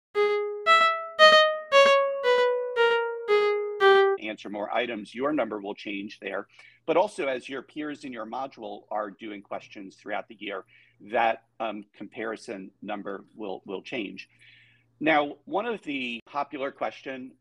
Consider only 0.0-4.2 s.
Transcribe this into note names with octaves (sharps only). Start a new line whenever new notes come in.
G#4
E5
D#5
C#5
B4
A#4
G#4
G4